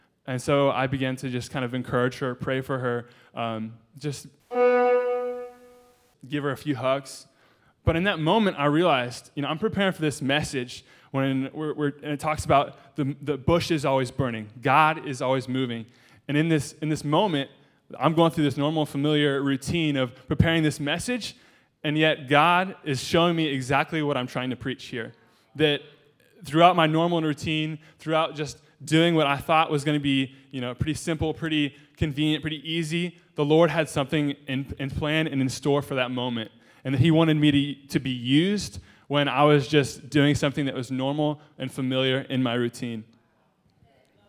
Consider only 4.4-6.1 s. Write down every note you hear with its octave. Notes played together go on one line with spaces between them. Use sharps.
B3